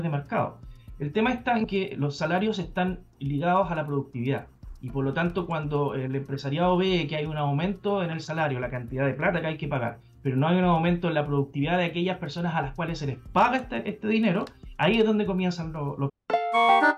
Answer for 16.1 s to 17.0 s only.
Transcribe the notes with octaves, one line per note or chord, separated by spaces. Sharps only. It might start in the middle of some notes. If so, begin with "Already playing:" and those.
A4 F5
A#3 C#6
G4
D4 D#4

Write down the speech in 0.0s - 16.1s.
de mercado. El tema está en que los salarios están ligados a la productividad y por lo tanto cuando el empresariado ve que hay un aumento en el salario, la cantidad de plata que hay que pagar, pero no hay un aumento en la productividad de aquellas personas a las cuales se les paga este, este dinero, ahí es donde comienzan los